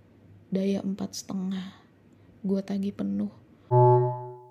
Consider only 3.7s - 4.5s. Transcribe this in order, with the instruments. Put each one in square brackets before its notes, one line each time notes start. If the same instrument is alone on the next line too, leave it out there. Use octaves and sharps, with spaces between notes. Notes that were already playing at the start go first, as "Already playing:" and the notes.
Already playing: [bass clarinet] B2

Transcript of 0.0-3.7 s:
daya empat setengah. Gue tagi penuh